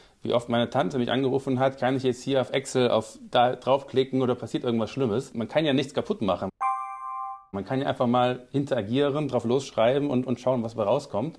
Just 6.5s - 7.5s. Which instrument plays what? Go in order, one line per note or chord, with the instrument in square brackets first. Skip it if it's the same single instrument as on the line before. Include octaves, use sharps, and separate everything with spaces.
[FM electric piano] G5 C6 D6